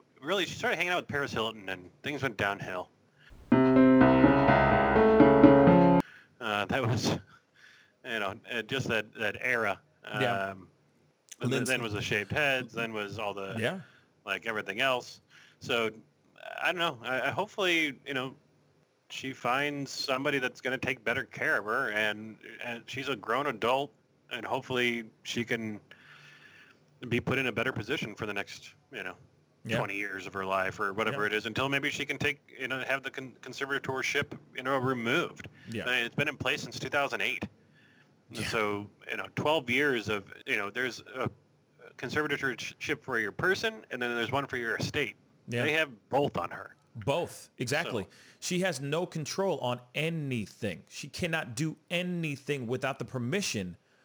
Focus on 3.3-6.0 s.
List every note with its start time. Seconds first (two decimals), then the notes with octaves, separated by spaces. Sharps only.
3.52 C3
3.76 C4
4.01 C2
4.24 C#3
4.48 C#2
4.71 C#2
4.96 A3
5.20 C#3
5.44 C#3
5.67 F3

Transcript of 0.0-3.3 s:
really she started hanging out with Paris Hilton and things went downhill